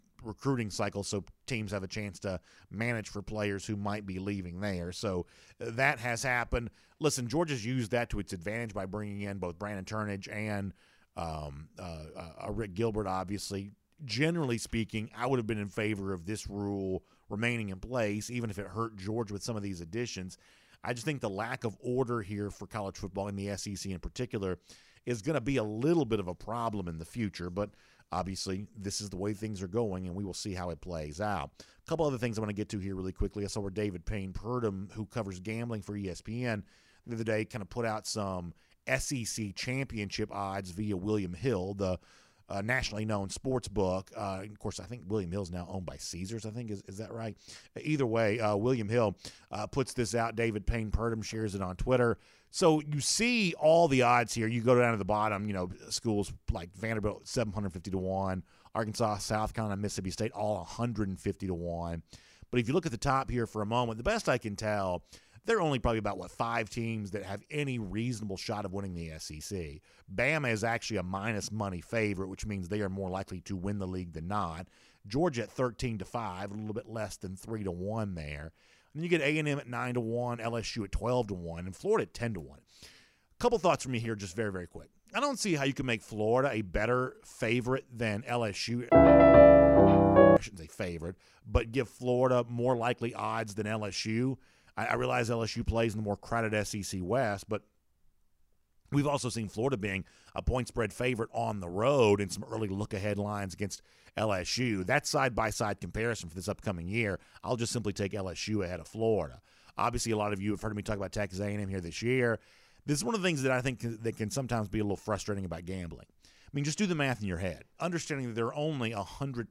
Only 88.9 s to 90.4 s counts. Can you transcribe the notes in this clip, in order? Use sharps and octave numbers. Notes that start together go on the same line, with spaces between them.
C#2 C#3 E3 E5
D5
E5
C#2 C#3 E3 D5
G2 E3 G3
E3 G3 C#5